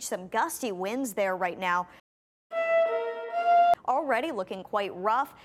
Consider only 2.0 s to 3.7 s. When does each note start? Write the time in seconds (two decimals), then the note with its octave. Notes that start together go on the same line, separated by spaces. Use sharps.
2.53 E5
2.88 A#4
3.31 F5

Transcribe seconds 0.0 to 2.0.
Some gusty winds there right now.